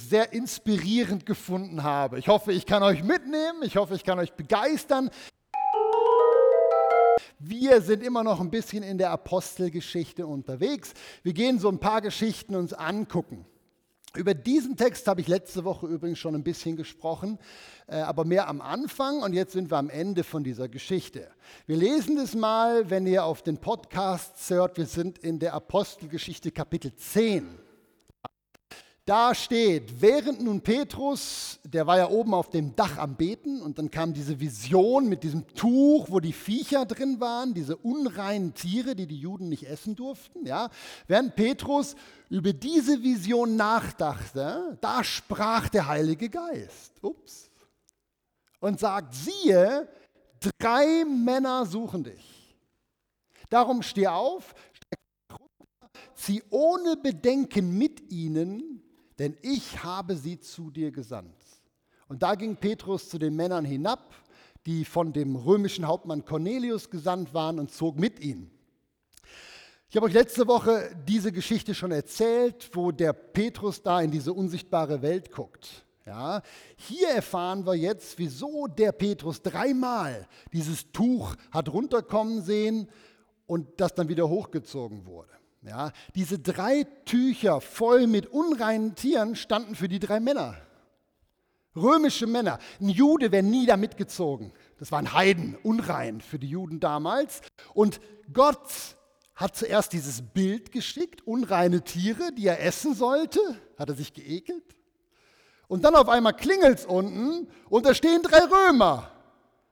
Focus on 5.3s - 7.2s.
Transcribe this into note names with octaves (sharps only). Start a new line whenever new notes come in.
G5 G#5
G#4 A4 A5
A#4 A#5
B4 B5
A#4
D#5 D#6
C5
E5
E5 G5 E6
A#4 F5 F6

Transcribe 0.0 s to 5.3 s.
sehr inspirierend gefunden habe. Ich hoffe, ich kann euch mitnehmen, ich hoffe, ich kann euch begeistern.